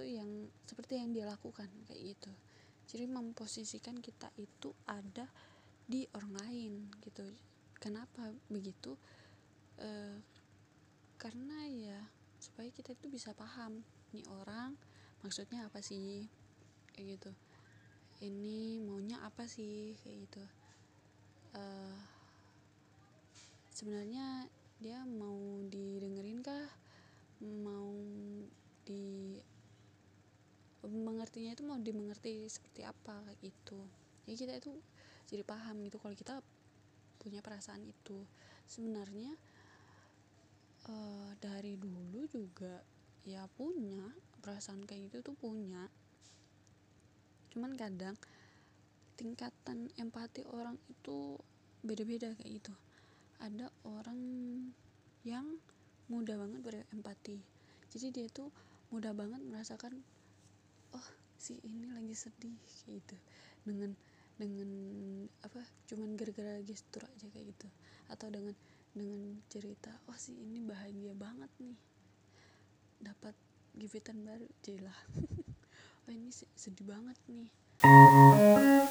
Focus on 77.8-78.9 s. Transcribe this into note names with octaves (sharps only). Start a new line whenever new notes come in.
C#3 A#5
C#3
G#3
C#4